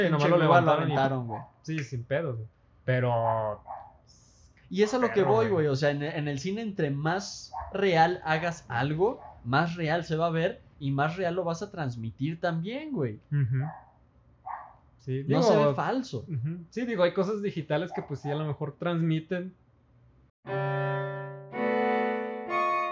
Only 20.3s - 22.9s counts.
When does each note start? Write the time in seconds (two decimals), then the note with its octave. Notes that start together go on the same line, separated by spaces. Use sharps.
20.45 C#3 G3
21.52 A3 B3 F#4 A4 B4 D5
22.47 F4 D#5 C#6 D#6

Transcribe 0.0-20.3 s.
pinche lo levantaron y- güey. Sí, sin pedos, güey. Pero. Y es a lo que voy, güey. O sea, en, en el cine, entre más real hagas algo, más real se va a ver y más real lo vas a transmitir también, güey. ujú. Sí, No se ve falso. Sí, digo, hay cosas digitales que, pues sí, a lo mejor transmiten.